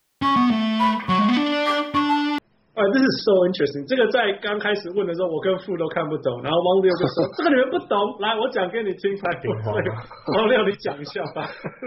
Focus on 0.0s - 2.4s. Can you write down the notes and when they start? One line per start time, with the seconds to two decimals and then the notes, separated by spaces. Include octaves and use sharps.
0.22 C#4 C#6
0.36 B3
0.51 A3
0.80 B5
1.08 F#3 C#6
1.19 G#3
1.28 B3
1.37 D4
1.66 D6
1.94 D4 C#6
2.09 A5